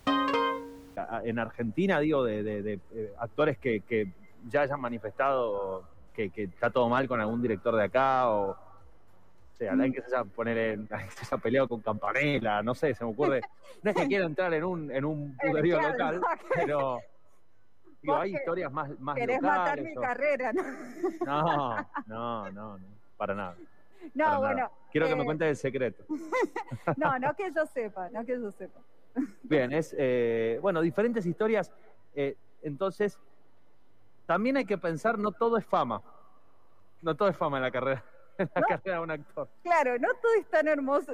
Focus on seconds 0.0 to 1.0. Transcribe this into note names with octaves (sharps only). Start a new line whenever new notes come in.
C#4 C5 D#5
C#5
A#4 C5 D#5